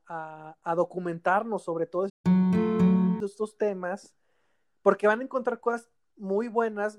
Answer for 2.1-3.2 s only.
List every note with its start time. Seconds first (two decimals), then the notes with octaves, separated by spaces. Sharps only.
2.26 F#3
2.53 A3 F4
2.79 F#3